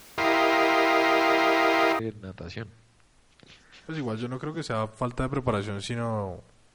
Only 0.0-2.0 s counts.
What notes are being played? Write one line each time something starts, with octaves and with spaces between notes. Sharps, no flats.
E4 G4 A#4 D#5 F5 C6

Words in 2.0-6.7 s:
de natación. Pues igual yo no creo que sea falta de preparación, sino...